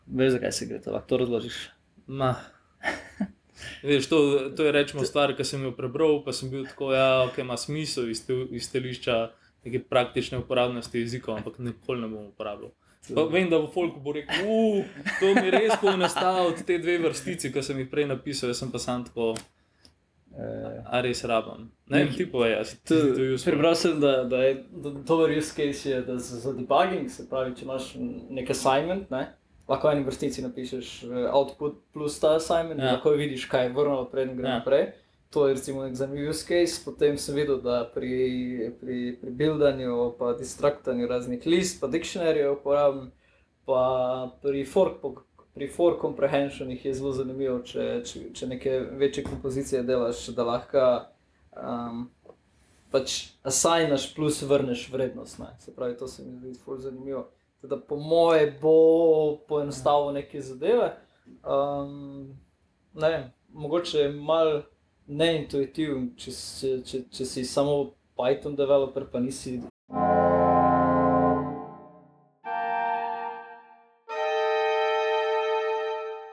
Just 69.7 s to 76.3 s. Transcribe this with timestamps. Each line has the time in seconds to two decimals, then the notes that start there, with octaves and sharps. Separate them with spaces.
69.91 F2 D3 G#3 C4
72.45 A#3 G5 A5 A#5
74.10 A4 D#5 G5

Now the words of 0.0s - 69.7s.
Veš, zakaj se gre to, lahko to razložiš. Ma. Veš, to, to je rečemo stvar, ki sem jo prebral, pa sem bil tako, ja, ima smisel iz, iz stališča neke praktične uporabnosti jezikov, ampak nikoli ne bom uporabljal. Pa vem, da bo folk bo rekel, to mi res poenostavlja od te dve vrstici, ki sem jih prej napisal, jaz sem pa sam tako. Uh, a res rabim. Ne, ne, ti povej, ti to use. Prebral sem, da, da je dober use case je, da za, za debugging, se pravi, če imaš nek assignment, ne, lahko v eni vrstici napišeš uh, output plus ta assignment, ja. lahko vidiš, kaj je vrnilo preden gre ja. naprej. To je recimo nek zanimiv use case. Potem sem videl, da pri, pri, pri buildanju, pa distraktanju raznih list, pa dictionaryjev uporabljam, pa pri fork pri for comprehensionih je zelo zanimivo, če, če, če neke večje kompozicije delaš, da lahko um, pač assignaš plus vrneš vrednost. Ne. Se pravi, to se mi zdi zelo zanimivo. Teda po moje bo poenostavilo neke zadeve. Um, ne vem, mogoče je mal neintuitiven, če, če, če, če si samo Python developer, pa nisi.